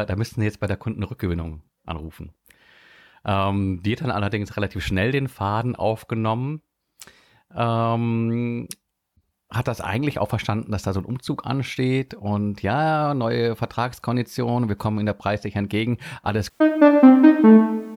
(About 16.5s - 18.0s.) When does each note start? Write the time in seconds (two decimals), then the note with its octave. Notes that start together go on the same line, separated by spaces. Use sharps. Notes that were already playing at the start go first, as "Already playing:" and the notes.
16.60 D#4
16.81 D4
17.03 C4
17.23 D#4
17.44 A3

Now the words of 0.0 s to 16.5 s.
Da müssten sie jetzt bei der Kundenrückgewinnung anrufen. Ähm, die hat dann allerdings relativ schnell den Faden aufgenommen. Ähm, hat das eigentlich auch verstanden, dass da so ein Umzug ansteht und ja, neue Vertragskonditionen, wir kommen in der Preis sich entgegen, alles